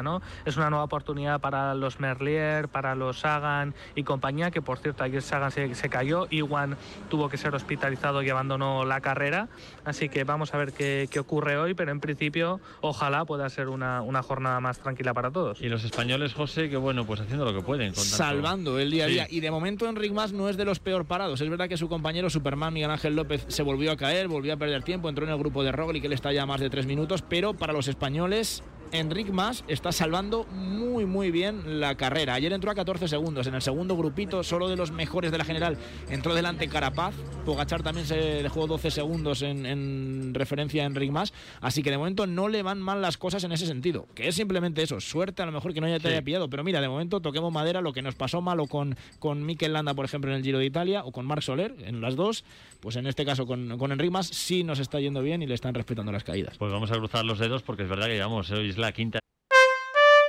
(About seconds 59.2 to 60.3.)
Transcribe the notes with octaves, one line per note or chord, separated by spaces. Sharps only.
C5
D5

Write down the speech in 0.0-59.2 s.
¿no? Es una nueva oportunidad para los Merlier, para los Sagan y compañía, que por cierto ayer Sagan se, se cayó, Iwan tuvo que ser hospitalizado y abandonó la carrera. Así que vamos a ver qué, ocurre hoy, pero en principio ojalá pueda ser una, jornada más tranquila para todos. Y los españoles, José, que bueno, pues haciendo lo que pueden. Salvando el día a día. Y de momento Enric Mas no es de los peor parados. Es verdad que su compañero Superman Miguel Ángel López se volvió a caer, volvió a perder tiempo, entró en el grupo de Roglic, que le está ya más de tres minutos, pero para los españoles Enric Mas está salvando muy muy bien la carrera. Ayer entró a 14 segundos. En el segundo grupito, solo de los mejores de la general. Entró delante Carapaz, Pogachar también se dejó 12 segundos en, en referencia a Enric Mas, así que de momento no le van mal las cosas en ese sentido, que es simplemente eso, suerte a lo mejor que no haya te haya pillado, pero mira, de momento toquemos madera, lo que nos pasó malo con, con Mikel Landa, por ejemplo, en el Giro de Italia, o con Marc Soler, en las dos, pues en este caso con, con Enric Mas sí nos está yendo bien y le están respetando las caídas. Pues vamos a cruzar los dedos porque es verdad que llevamos, hoy es la quinta